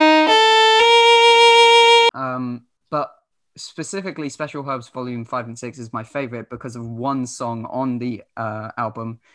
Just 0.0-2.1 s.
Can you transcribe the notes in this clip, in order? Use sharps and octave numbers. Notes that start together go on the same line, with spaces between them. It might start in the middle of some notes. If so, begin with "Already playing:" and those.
Already playing: D#4
A4
A#4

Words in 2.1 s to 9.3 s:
Um, but specifically, Special Herbs Volume Five and Six is my favorite because of one song on the uh, album